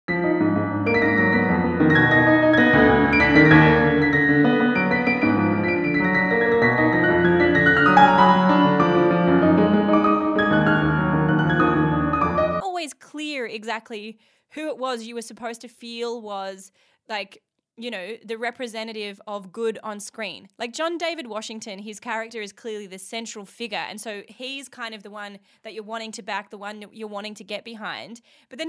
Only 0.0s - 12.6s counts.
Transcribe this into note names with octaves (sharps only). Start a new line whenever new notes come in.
F3 B6
D#4
G#2
G#2
D4
A#3 D7
B6
G#2 A#6
F#3 A#6
B3 B6
F2
B3
D#3
A#6
B2 G#6
D#4 A#6
D#4
D#4
G#6
B3 A#6
D2
D2
D3
D7
D4 B6
D#3 B6
A#6
D#2 G#6
A#3
D3
D3 B6
D3 A#6
D3
B3
B3
F#3 D7
B3 B6
B3 D7
G#2 D7
F3
F3
B6
D4 D7
D3 D7
B6
F#3 A#6
D4 B6
A#3 A#6
G#6
A#3
A#6
B2 B6
D#4 A#6
F3 A#6
F#6
F2
F3 G#6
D4 B6
D3 A#6
F#6
D3
F6
F#3 D#6
G#5
F#3 A#5
F#3 B5
F#3
D4
D3
F3 D6
F3
F3
F#2
D#4
G#3
G#3
D#4 D6
D#4 D#6
D#4
G#3 G#6
D#2 F#6
D#2 F6
D#2
F#3
D#3
D#2 F#6
F#6
F3
G#6
D#2 D#6
D#2
D4
D4
D#6
F2 D6
D#5